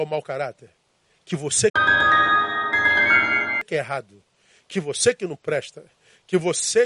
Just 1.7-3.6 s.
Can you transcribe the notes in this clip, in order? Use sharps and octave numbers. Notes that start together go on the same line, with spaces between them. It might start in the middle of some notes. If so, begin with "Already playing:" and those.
D#6 G6
G#6
G#6
A#6
G#6 C7
G#6
C7
G6
C#7
F6
C7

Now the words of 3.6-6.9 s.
que é errado, que você que não presta, que você